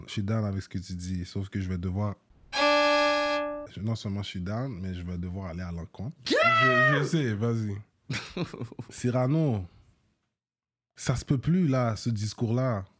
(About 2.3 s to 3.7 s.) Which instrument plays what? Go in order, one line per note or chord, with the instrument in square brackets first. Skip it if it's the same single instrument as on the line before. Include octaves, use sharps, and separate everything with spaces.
[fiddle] D4 G#5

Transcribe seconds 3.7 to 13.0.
Non seulement je suis down, mais je vais devoir aller à l'encontre. Je, je sais, vas-y. Cyrano, Ça se peut plus, là, ce discours-là.